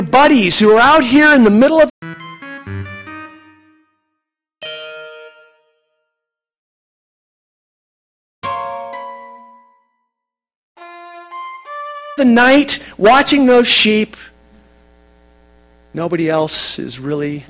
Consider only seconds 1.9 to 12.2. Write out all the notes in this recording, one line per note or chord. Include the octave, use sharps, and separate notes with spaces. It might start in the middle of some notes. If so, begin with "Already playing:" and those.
E3
C6
C#4
G2
D5
D#4
A#4 D#5
A#3 C#5 C6 C#6
B5
F4
C6
D5